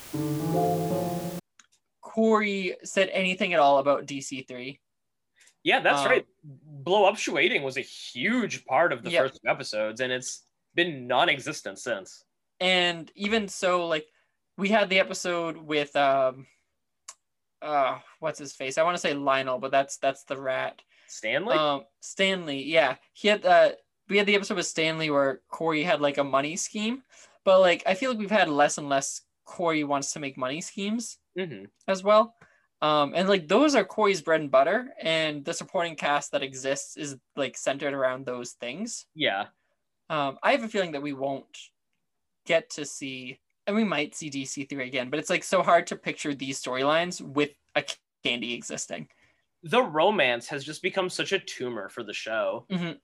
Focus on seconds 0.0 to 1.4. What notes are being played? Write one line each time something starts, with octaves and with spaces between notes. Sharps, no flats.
D3 D#4
E3
F#4 A4 C5 F5
E3
F3 C#5